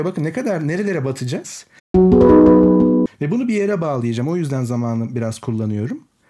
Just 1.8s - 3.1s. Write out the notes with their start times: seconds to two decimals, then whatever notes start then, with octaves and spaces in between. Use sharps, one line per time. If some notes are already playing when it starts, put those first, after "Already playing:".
1.94 F#3 F#4
2.12 B3 G#4
2.21 B4
2.29 D#4 G#4
2.46 F#3 B4
2.63 F#3
2.80 B3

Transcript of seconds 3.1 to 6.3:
Ve bunu bir yere bağlayacağım. O yüzden zamanı biraz kullanıyorum.